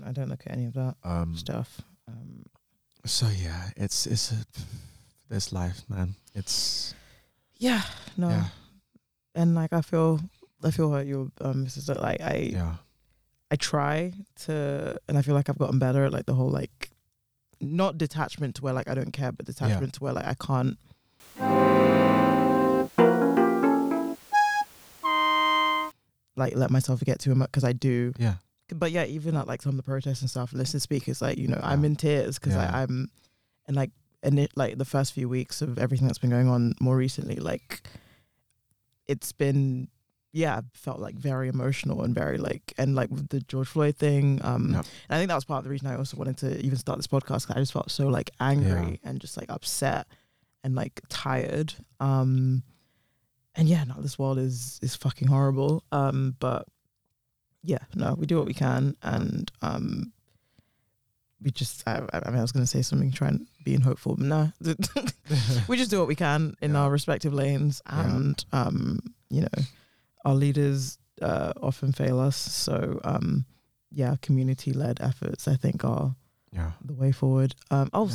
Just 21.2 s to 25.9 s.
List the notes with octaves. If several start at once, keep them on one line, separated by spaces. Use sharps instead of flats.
D#2 G#2 E3 C4 C5
F3 A#3 E4 F#4 A#4 B4
C#4
A#3 F4 G4
C#4 A4
E4
G#5
D#4 C6